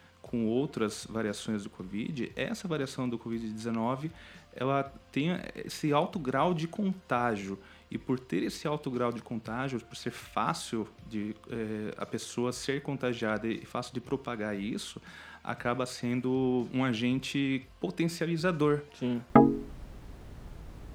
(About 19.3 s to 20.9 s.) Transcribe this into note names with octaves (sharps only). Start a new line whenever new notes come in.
C#3 A#3 E4 G#4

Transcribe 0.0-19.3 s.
com outras variações do Covid, essa variação do Covid-19, ela tem esse alto grau de contágio. E por ter esse alto grau de contágio, por ser fácil de eh, a pessoa ser contagiada e fácil de propagar isso, acaba sendo um agente potencializador, Sim.